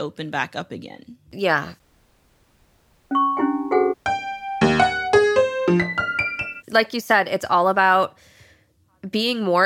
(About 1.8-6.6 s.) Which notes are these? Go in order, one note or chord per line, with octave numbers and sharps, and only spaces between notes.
C#4 C#6
C#4 D4 E4 G4 G5 G#5
F#4 G#4 A4 C5 F#5 G#5
G5
D#2
F#5
G#4
C5
F3
B6
F6
D7
E7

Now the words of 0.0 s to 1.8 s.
opened back up again. Yeah.